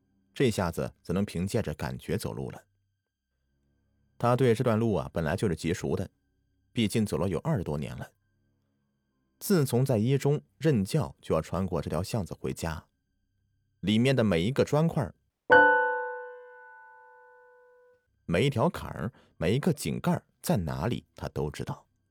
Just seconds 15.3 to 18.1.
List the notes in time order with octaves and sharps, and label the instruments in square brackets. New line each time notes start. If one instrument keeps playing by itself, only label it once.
[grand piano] B4 C5 A5 F#6